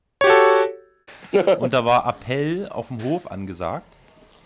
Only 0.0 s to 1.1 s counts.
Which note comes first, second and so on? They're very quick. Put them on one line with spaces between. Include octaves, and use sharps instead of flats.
C#5 G4 F#4 A4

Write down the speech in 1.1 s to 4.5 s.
und da war Appell auf dem Hof angesagt.